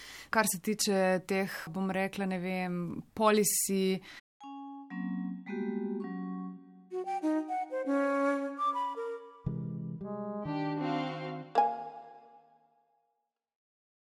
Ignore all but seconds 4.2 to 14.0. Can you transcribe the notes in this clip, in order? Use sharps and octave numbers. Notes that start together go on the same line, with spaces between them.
C#4 G#5
F#3 A#3 C4 C#4
G3 G#3 A#3 B3 F#4 G4
F#3 C#4 C#6
F#4
G5
D#4
F#5
C5
C#4
D6
B5
A#4
C3 E3 G#3
G3 G#3
D#3 D4 G4
C4 F#4 F5
A#3 G#5